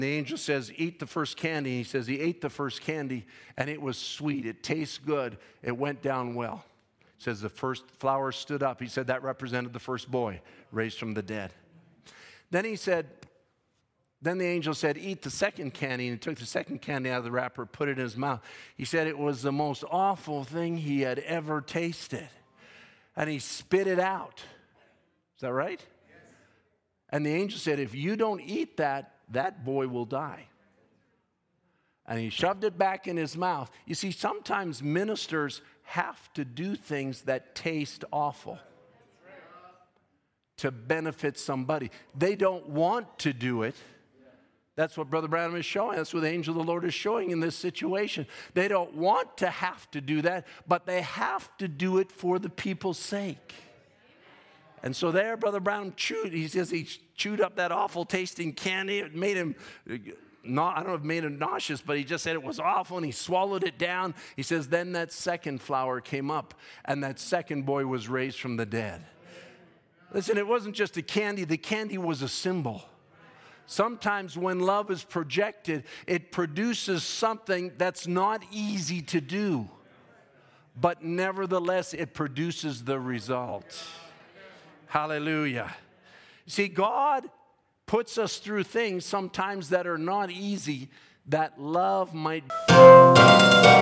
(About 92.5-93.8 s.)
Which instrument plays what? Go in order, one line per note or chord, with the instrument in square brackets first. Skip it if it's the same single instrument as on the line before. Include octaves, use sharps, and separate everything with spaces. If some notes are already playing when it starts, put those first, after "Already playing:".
Already playing: [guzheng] E5
C3 F3 A#3
B2 G3 A#3 F5
F5
F5
F5
B2 G3 A#3 F#5